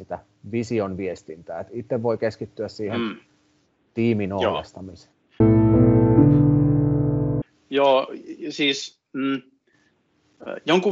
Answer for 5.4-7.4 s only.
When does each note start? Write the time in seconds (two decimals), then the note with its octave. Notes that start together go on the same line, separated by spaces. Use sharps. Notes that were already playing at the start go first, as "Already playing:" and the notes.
Already playing: B1 A2 A4
5.73 B1
6.17 D3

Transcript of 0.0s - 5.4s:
sitä vision viestintää, että itse voi keskittyä siihen mm. tiimin ohjastamiseen.